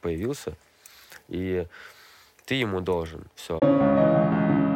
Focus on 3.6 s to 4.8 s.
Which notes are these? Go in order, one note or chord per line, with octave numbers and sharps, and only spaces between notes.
C#3 C#5
C#2
E3 D#5
C#2
C#2
C#3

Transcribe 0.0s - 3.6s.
появился, и ты ему должен все